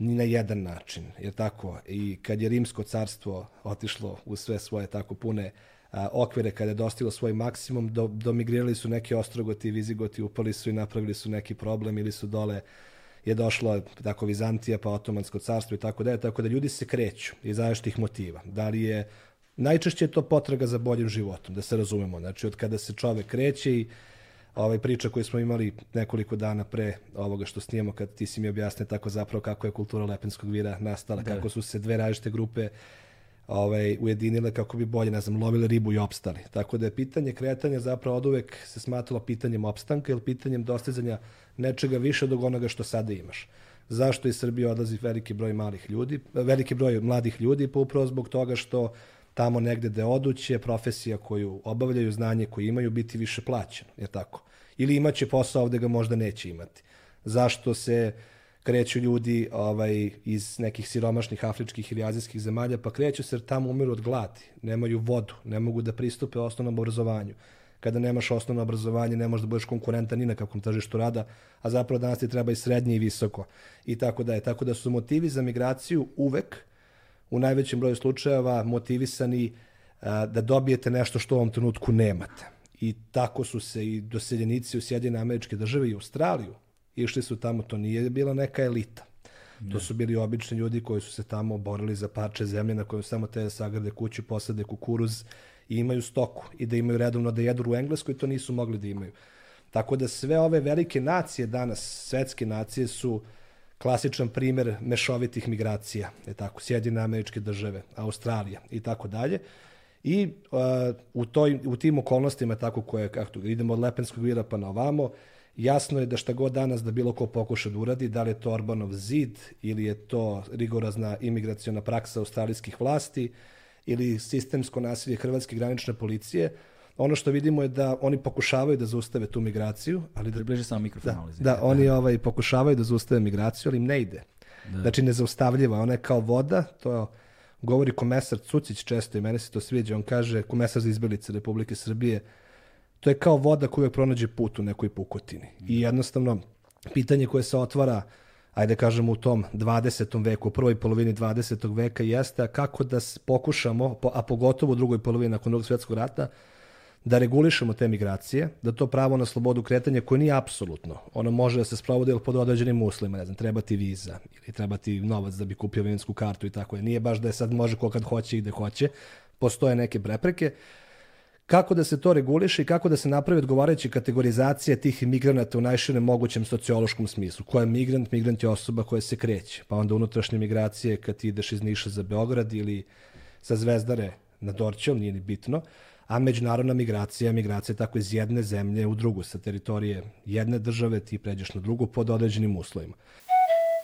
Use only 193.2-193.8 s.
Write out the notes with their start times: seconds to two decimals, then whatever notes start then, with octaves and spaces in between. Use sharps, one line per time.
193.28 F#5
193.47 E5